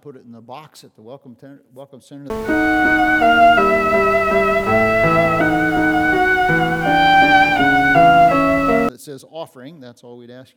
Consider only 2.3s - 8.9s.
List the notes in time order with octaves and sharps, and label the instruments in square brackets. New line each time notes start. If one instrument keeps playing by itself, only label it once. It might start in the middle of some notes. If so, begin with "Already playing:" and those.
Already playing: [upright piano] A3
[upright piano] D#4 [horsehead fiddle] F#5
[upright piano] D#4
[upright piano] A#3 [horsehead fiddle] F5
[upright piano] G3 [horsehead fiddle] E5
[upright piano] G3
G3
[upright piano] A2 [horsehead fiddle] E5
[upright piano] E3
[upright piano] D#4 [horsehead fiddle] F#5
[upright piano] D#4
F#4
E3
[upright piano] D4 [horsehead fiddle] G5
[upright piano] D4
[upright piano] C#3 [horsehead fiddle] F#5
[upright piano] E3 [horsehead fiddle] F5
[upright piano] C#4 [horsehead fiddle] E5
[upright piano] A#3